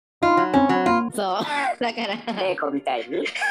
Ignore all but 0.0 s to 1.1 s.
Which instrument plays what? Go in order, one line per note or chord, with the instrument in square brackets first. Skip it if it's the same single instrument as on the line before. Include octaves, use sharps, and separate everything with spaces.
[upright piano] D#4 [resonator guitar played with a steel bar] F4
[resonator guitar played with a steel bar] F#3
[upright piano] C4 [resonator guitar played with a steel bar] C#4
[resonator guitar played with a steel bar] F#3
[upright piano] A#3 [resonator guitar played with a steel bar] F4